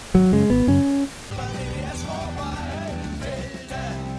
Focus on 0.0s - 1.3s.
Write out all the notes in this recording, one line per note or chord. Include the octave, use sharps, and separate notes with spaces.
G#1 F#3
F#2 C#3 G#3
G#1 B3
F#2 C#3 C#4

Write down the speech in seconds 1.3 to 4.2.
bei WBS vorbei. Wilde